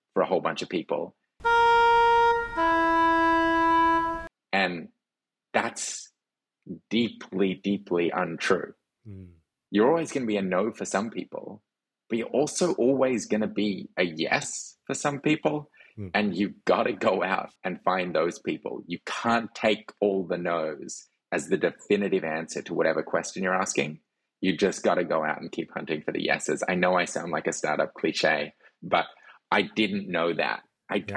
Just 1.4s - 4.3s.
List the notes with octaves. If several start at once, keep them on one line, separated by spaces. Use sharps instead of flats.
A#4
E4